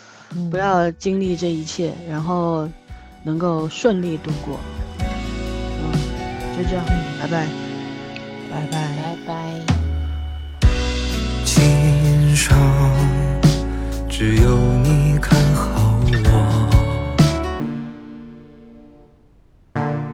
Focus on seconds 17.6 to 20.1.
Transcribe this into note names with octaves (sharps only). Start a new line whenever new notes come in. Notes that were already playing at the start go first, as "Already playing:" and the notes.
Already playing: A#2 D3
A#2 D3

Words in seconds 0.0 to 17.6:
嗯不要经历这一切，然后能够顺利度过。嗯，就这样，拜拜。拜拜。拜拜。今生只有你看好我，